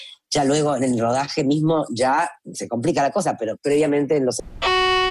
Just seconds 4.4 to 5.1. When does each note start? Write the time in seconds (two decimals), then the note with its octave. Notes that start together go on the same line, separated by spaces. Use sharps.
4.62 F#4